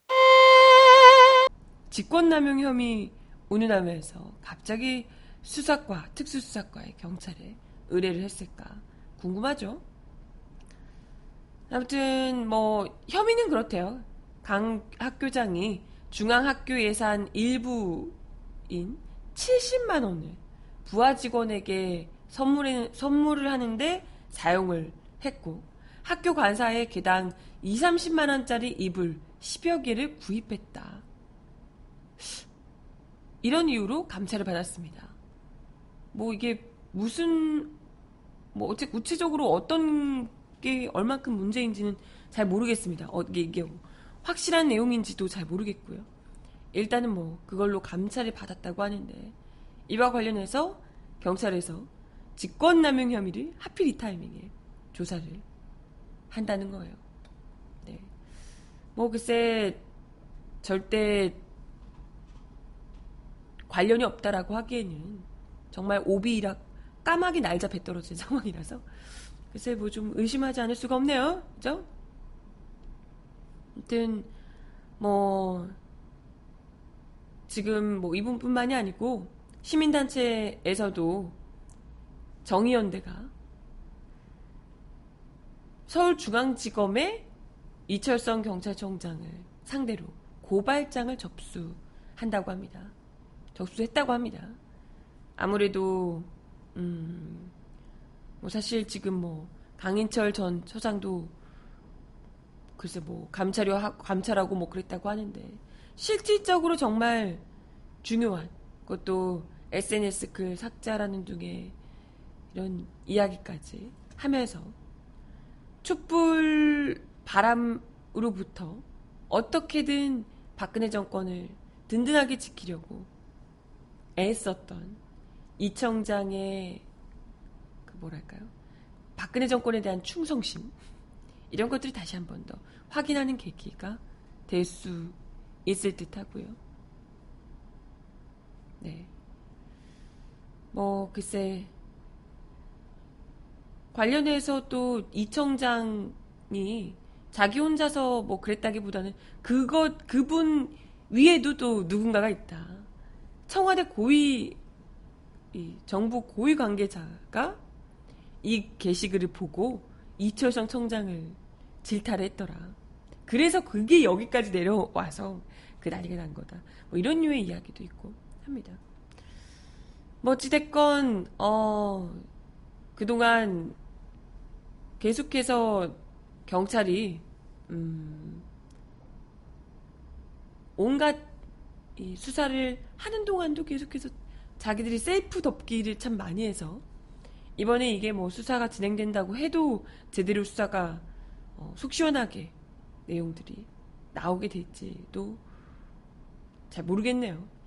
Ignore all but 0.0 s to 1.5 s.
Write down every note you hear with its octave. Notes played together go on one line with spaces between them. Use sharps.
C5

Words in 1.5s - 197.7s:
직권남용 혐의 운운하면서 갑자기 수사과 특수수사과의 경찰에 의뢰를 했을까 궁금하죠. 아무튼 뭐 혐의는 그렇대요. 강 학교장이 중앙학교 예산 일부인 70만 원을 부하 직원에게 선물해, 선물을 하는데 사용을 했고 학교 관사에 개당 2, 30만 원짜리 이불 10여 개를 구입했다. 이런 이유로 감찰을 받았습니다. 뭐 이게 무슨 뭐 어째 구체적으로 어떤 게 얼만큼 문제인지는 잘 모르겠습니다. 어, 이게, 이게 뭐 확실한 내용인지도 잘 모르겠고요. 일단은 뭐 그걸로 감찰을 받았다고 하는데 이와 관련해서 경찰에서 직권남용 혐의를 하필 이 타이밍에 조사를 한다는 거예요. 네. 뭐 글쎄 절대 관련이 없다라고 하기에는 정말 오비이락 까마귀 날자 배 떨어진 상황이라서 글쎄 뭐좀 의심하지 않을 수가 없네요. 그죠? 아무튼 뭐 지금 뭐 이분뿐만이 아니고 시민단체에서도 정의연대가 서울중앙지검에 이철성 경찰청장을 상대로 고발장을 접수한다고 합니다. 접수했다고 합니다. 아무래도 음, 뭐 사실 지금 뭐 강인철 전 처장도 글쎄 뭐 감찰이 감찰하고 뭐 그랬다고 하는데 실질적으로 정말 중요한 그것도 SNS 글 삭제라는 등의 이런 이야기까지 하면서 촛불 바람으로부터 어떻게든 박근혜 정권을 든든하게 지키려고 애썼던 이 청장의 그 뭐랄까요 박근혜 정권에 대한 충성심 이런 것들이 다시 한번더 확인하는 계기가 될수 있을 듯 하고요. 네. 뭐, 글쎄, 관련해서 또이 청장이 자기 혼자서 뭐 그랬다기보다는 그것, 그분 위에도 또 누군가가 있다. 청와대 고위, 이 정부 고위 관계자가 이 게시글을 보고 이철성 청장을 질타를 했더라. 그래서 그게 여기까지 내려와서 그 난리가 난 거다. 뭐 이런 류의 이야기도 있고 합니다. 뭐 어찌됐건, 어, 그동안 계속해서 경찰이, 음, 온갖 이 수사를 하는 동안도 계속해서 자기들이 셀프 덮기를 참 많이 해서 이번에 이게 뭐 수사가 진행된다고 해도 제대로 수사가 어, 속 시원하게 내용들이 나오게 될지도 잘 모르겠네요.